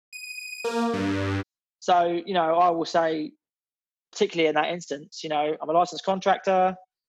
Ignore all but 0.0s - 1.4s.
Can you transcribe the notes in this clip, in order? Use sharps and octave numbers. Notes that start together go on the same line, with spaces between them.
D#7
A#3
G2